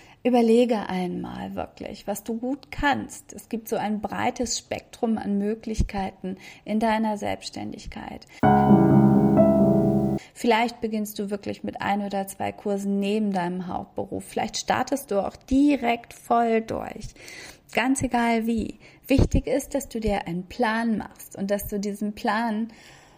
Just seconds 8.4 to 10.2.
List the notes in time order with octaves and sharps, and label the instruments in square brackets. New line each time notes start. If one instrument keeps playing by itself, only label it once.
[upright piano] C#2 F#5
C#3 E3 G3
C#2
C#3 E3 G3
C#2 E5
C#3 E3 G3
C#2